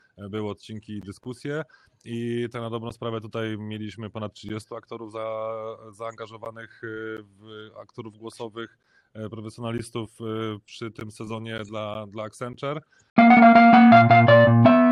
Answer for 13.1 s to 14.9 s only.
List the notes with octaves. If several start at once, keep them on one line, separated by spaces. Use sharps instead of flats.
A#3 F5
F#5
A#3
F5
A#3 F5
A#3 F#5
A#2 F5
A#2 F5
A#2 D5
A#2
B3 E5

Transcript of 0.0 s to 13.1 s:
były odcinki i dyskusje. I tak na dobrą sprawę tutaj mieliśmy ponad 30 aktorów za, zaangażowanych, w, aktorów głosowych, profesjonalistów przy tym sezonie dla, dla Accenture.